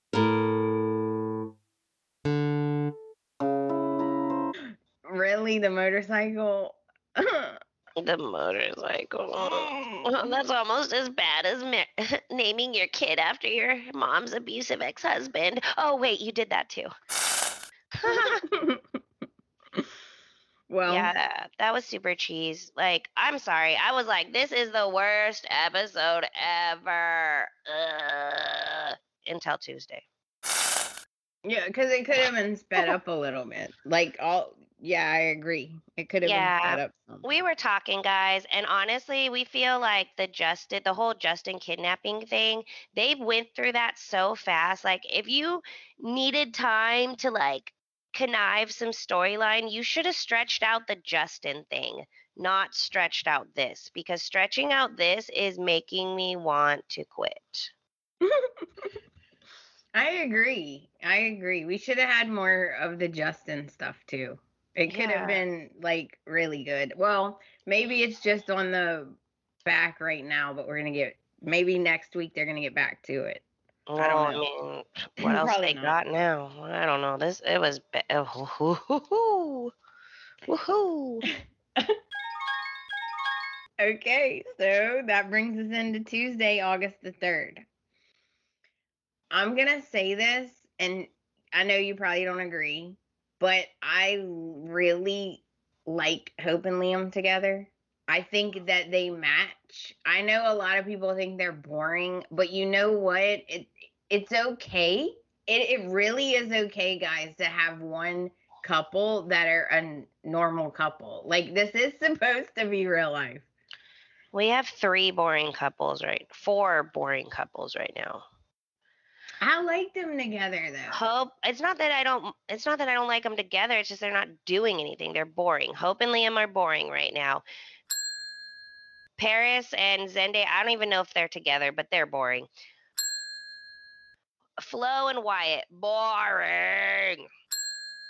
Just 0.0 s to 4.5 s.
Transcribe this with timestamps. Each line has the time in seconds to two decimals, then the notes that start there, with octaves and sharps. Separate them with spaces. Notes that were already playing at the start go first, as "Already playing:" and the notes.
0.13 A2 A#4
2.25 D3
3.40 C#3
3.69 E4
3.99 E4 A#5 B5
4.30 C5